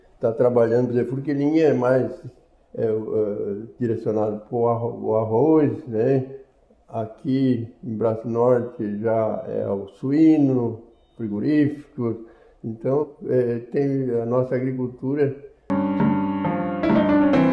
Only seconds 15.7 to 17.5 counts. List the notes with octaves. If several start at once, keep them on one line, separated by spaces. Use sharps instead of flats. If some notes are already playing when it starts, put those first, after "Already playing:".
Already playing: G2 C#4
G2
F3
E4
G2
D#4
D4
C#4
E3 C4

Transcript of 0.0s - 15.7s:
estar trabalhando. Por exemplo, Furquilinha é mais é, uh, direcionado para o arroz, né? Aqui em Braço Norte já é o suíno, frigorífico. Então, é, tem a nossa agricultura